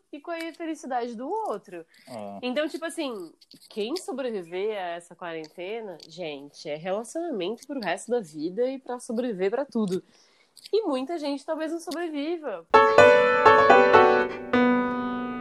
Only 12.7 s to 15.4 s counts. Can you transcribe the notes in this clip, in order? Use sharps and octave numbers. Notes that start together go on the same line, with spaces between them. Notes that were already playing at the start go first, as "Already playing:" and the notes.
A4 C#5
B4 D5
A4 C#5
C#5
G4 B4
F#4 A4
B3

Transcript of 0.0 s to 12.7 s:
e com a infelicidade do outro. Ah. Então, tipo assim, quem sobreviver a essa quarentena, gente, é relacionamento pro resto da vida e pra sobreviver pra tudo. E muita gente talvez não sobreviva,